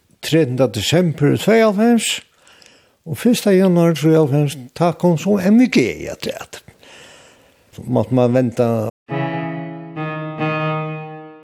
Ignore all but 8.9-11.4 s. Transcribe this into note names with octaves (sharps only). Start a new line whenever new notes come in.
C#3 E3
D#3
D#3